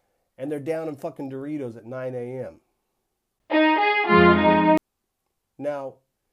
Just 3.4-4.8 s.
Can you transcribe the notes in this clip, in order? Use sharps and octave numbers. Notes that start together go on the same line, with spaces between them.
D#4
G#4
F2 F3 G#3 F4
D#4